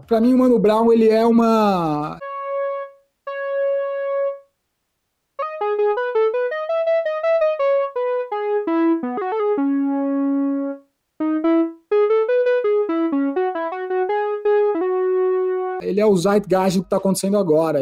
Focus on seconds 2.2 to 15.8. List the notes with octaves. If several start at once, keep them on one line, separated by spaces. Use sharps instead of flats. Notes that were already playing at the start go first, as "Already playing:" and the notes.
Already playing: C#5
C#5
C#5
D#5
G#4
G#4
B4
A4
B4
D#5
E5
E5
D#5
E5
D#5
C#5
B4
G#4
E4
B3
G#4
F#4
A4
G#4
C#4
D#4
E4
G#4
A4
B4
B4
G#4
E4
C#4
F#4
E4
F#4
F#4
G#4
G#4
E4
F#4